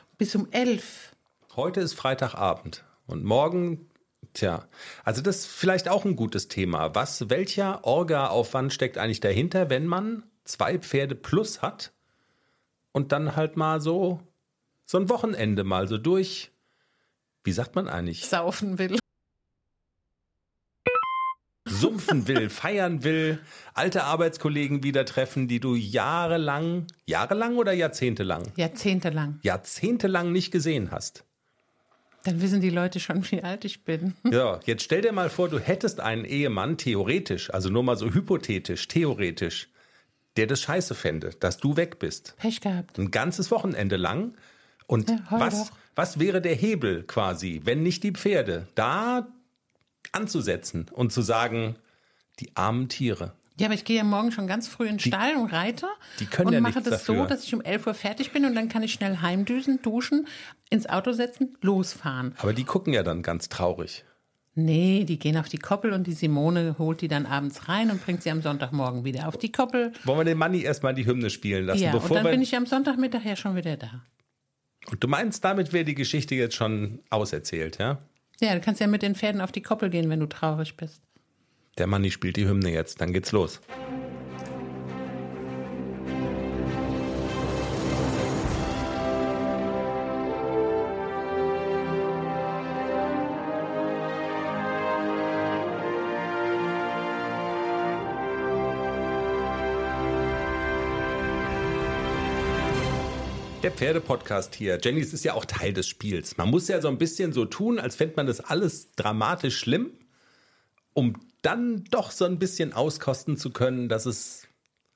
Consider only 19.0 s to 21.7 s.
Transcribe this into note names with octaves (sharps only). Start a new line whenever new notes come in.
B4
E6
C6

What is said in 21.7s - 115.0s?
Sumpfen will, feiern will, alte Arbeitskollegen wieder treffen, die du jahrelang, jahrelang oder jahrzehntelang, Jahrzehntelang. jahrzehntelang nicht gesehen hast. Dann wissen die Leute schon, wie alt ich bin. Ja, jetzt stell dir mal vor, du hättest einen Ehemann, theoretisch, also nur mal so hypothetisch, theoretisch, der das scheiße fände, dass du weg bist. Pech gehabt. Ein ganzes Wochenende lang. Und Ja, was, was wäre der Hebel quasi, wenn nicht die Pferde, da anzusetzen und zu sagen, die armen Tiere. Ja, aber ich gehe ja morgen schon ganz früh in den Stall und reite. die können und ja mache das so, dafür. dass ich um 11 Uhr fertig bin und dann kann ich schnell heimdüsen, duschen, ins Auto setzen, losfahren. Aber die gucken ja dann ganz traurig. Nee, die gehen auf die Koppel und die Simone holt die dann abends rein und bringt sie am Sonntagmorgen wieder auf die Koppel. Wollen wir den Manni erstmal die Hymne spielen lassen, Ja, und dann wir. bin ich am Sonntagmittag ja schon wieder da. Und du meinst, damit wäre die Geschichte jetzt schon auserzählt, ja? Ja, du kannst ja mit den Pferden auf die Koppel gehen, wenn du traurig bist. Der Manni spielt die Hymne jetzt, dann geht's los. Der Pferdepodcast hier. Jenny, es ist ja auch Teil des Spiels. Man muss ja so ein bisschen so tun, als fände man das alles dramatisch schlimm, um dann doch so ein bisschen auskosten zu können, dass es